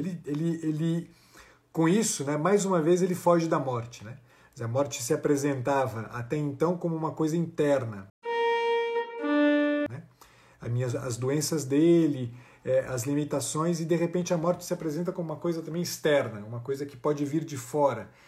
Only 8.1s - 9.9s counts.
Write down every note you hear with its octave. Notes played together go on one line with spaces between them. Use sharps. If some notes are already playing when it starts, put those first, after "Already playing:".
A#4
D4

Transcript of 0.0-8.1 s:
Ele, ele, ele, com isso, né, mais uma vez, ele foge da morte. Né? A morte se apresentava até então como uma coisa interna.